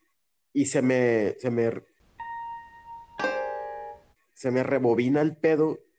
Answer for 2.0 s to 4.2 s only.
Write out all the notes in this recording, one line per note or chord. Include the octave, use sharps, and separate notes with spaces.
A#5
G4 G#4 A#4 C5 D5